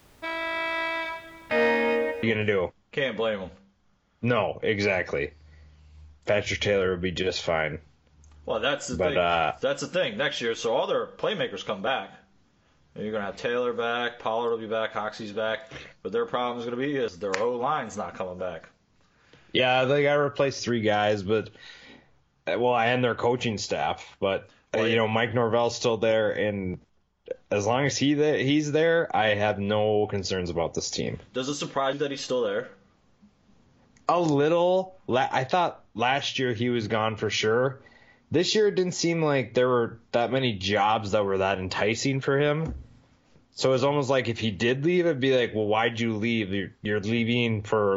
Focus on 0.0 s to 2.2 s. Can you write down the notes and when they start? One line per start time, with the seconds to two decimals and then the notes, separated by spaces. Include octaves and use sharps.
0.23 E4
1.51 A#3 C#4 D#4 A#4 D#5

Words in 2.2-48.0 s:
you going to do? Can't blame him. No, exactly. Patrick Taylor would be just fine. Well, that's the but, thing. Uh, that's the thing. Next year, so all their playmakers come back. And you're gonna have Taylor back, Pollard will be back, Coxie's back, but their problem is gonna be is their O line's not coming back. Yeah, they got to replace three guys, but well, and their coaching staff. But uh, you know, Mike Norvell's still there, and as long as he th- he's there, I have no concerns about this team. Does it surprise you that he's still there? A little. I thought last year he was gone for sure. This year it didn't seem like there were that many jobs that were that enticing for him. So it's almost like if he did leave, it'd be like, well, why'd you leave? You're, you're leaving for